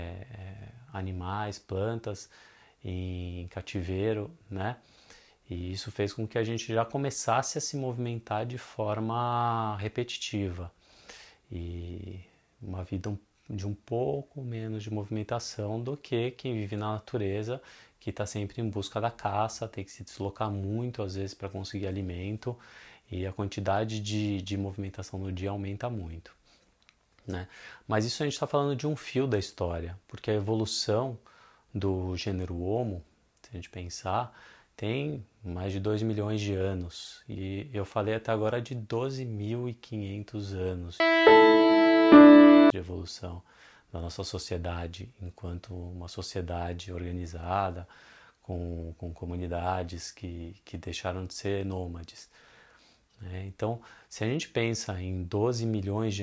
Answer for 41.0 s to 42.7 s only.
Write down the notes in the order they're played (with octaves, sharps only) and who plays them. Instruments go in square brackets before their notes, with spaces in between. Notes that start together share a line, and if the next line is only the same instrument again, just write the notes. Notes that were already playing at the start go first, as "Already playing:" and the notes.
Already playing: [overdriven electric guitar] E4
[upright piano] A4
D4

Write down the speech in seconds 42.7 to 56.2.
de evolução da nossa sociedade enquanto uma sociedade organizada com, com comunidades que, que deixaram de ser nômades. Né? Então, se a gente pensa em 12 milhões de